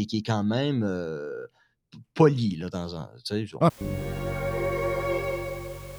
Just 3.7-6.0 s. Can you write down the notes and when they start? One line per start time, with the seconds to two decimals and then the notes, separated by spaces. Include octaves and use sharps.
3.81 F#1 G2 F4 G4 A#4 C#5